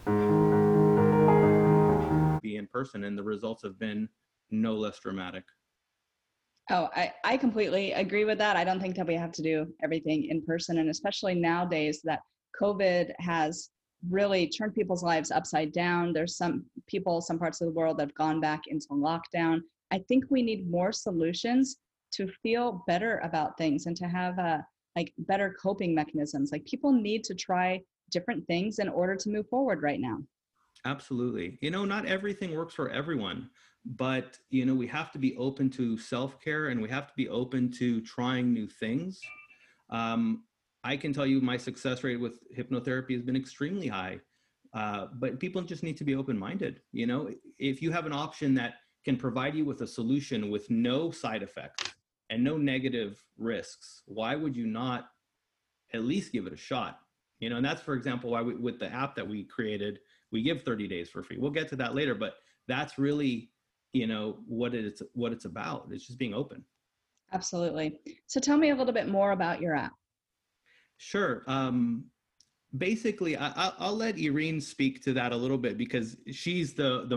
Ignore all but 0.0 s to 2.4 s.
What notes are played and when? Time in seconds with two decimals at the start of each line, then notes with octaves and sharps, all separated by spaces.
0.07 G#2
0.29 D#3
0.52 G#2
0.74 D#3
0.97 G#2 A#4
1.12 A#4
1.20 D#3
1.28 G#4
1.43 G#2 D#4
1.65 D#3
1.88 D#2
2.10 D#3